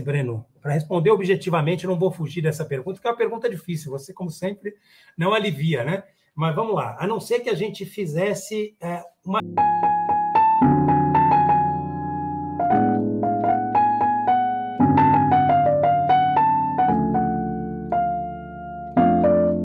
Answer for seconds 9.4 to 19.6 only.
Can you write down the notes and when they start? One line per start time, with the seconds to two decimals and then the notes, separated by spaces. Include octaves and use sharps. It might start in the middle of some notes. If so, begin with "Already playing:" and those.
Already playing: G#2 F3 B3
9.57 G#5
9.83 G#5
10.09 G#5
10.35 A5
10.61 F2 D3 F#3 G#5
10.88 G#5
11.14 A5
11.31 G#5
11.49 G#5
12.60 F5
12.70 B1 A2 G#3 B3 D4 F#5
13.23 F5
13.44 F5
13.48 F#5
13.75 G#5
14.01 G#5
14.27 F#5
14.79 G#1 F#2 D3 F#3 G#5
14.97 A5
15.14 G#5
15.31 F#5
15.49 F5
15.66 D5
15.83 F5
16.09 F#5
16.36 A5
16.78 F#5
16.88 D2 C#3 F3 A3 G#5
17.14 F#5
17.92 F5
18.96 F2 F3 A3 D4 F5
19.23 D5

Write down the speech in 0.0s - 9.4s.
Breno, para responder objetivamente, não vou fugir dessa pergunta, que é uma pergunta difícil, você, como sempre, não alivia, né? Mas vamos lá, a não ser que a gente fizesse é, uma